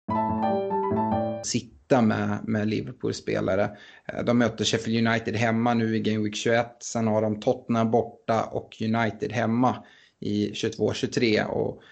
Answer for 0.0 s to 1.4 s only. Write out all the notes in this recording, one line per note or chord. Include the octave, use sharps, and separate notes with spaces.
A2 B5
E5 A5
A2
A5
D5 G5
G3
G3 A5
B5
A2
E5 A5
A2 D5 G5